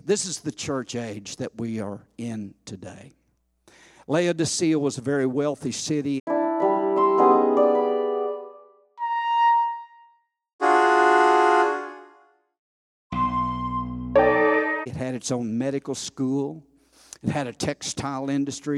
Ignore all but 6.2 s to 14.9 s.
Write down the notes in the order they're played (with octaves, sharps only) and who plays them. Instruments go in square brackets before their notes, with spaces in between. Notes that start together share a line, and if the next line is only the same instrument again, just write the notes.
[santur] D4 E4
G3 B5
A#5 C6 E6
B3 C#4 D#4 G#4
D5
B5
[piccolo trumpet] A#5
[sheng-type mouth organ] D4 F4 F#4 G#4
[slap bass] B1 [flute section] C6
[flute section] D#4 [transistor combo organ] A4 D5 [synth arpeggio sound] C#5 G5